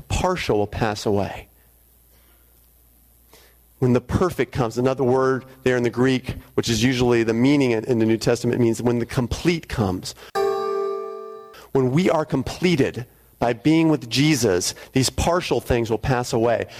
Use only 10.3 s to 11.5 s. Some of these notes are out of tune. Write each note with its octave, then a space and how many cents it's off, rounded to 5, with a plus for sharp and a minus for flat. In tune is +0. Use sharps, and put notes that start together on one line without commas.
A3 +0 G4 +10 G5 +0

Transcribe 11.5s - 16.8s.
When we are completed by being with Jesus, these partial things will pass away.